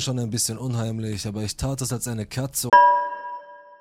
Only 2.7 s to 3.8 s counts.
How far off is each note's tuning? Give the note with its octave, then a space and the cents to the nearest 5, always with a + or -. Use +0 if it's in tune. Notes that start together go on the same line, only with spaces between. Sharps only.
D5 -20 B5 -25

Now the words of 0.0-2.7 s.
schon ein bisschen unheimlich, aber ich tat es als eine Katze